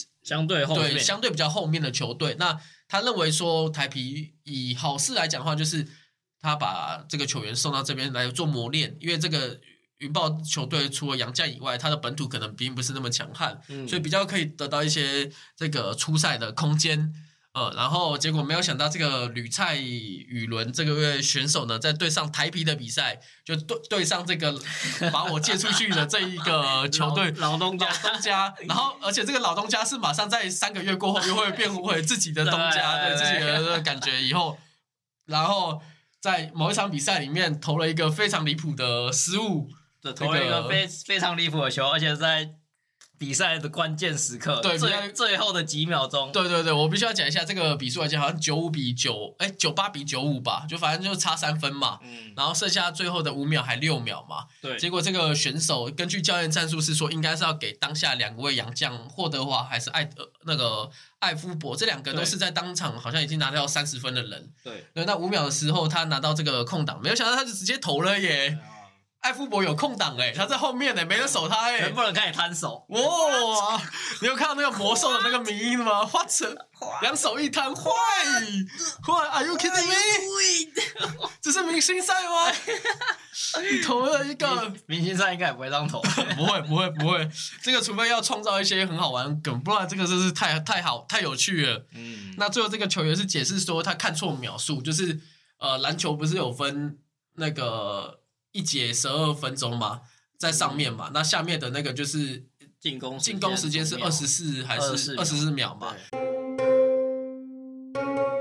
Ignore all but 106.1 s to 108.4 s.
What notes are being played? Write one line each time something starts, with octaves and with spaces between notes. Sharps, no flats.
C4
C4
C#4
C#4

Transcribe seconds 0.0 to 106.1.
相对后对相对比较后面的球队。那他认为说台皮以好事来讲的话，就是他把这个球员送到这边来做磨练，因为这个云豹球队除了杨将以外，他的本土可能并不是那么强悍，所以比较可以得到一些这个出赛的空间。呃，然后结果没有想到，这个吕蔡宇伦这个选手呢，在对上台皮的比赛，就对对上这个把我借出去的这一个球队 老东家，东家。然后，而且这个老东家是马上在三个月过后又会变回自己的东家，对自己的感觉以后，然后在某一场比赛里面投了一个非常离谱的失误，投了一个非非常离谱的球，而且在。比赛的关键时刻，对最最后的几秒钟，对对对，我必须要讲一下这个比数来讲，好像九五比九，哎，九八比九五吧，就反正就差三分嘛。嗯，然后剩下最后的五秒还六秒嘛。对，结果这个选手根据教练战术是说，应该是要给当下两位洋将霍德华还是艾德那个艾夫伯这两个都是在当场好像已经拿到三十分的人。对，那五秒的时候他拿到这个空档，没有想到他就直接投了耶。艾夫伯有空档哎，他在后面呢，没人守他哎，能不能开始摊手哇！你有看到那个魔兽的那个名音吗？花车两手一摊，坏 坏，Are you kidding me？这是明星赛吗？你投了一个明星赛，应该也不会让投，不会不会不会，这个除非要创造一些很好玩的梗，不然这个真是太太好太有趣了。嗯，那最后这个球员是解释说他看错秒数，就是呃篮球不是有分那个。一节十二分钟嘛，在上面嘛，那下面的那个就是进攻进攻时间是二十四还是二十四秒嘛？